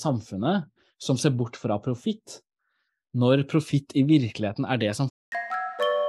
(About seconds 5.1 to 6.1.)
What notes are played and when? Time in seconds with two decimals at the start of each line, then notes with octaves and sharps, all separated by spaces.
5.32 F5 G#6 A#6
5.50 F#5 E6 F6 G#6
5.79 B4 D5 C#6 A6 G7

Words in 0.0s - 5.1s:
samfunnet som ser bort fra profitt, når profitt i virkeligheten er det som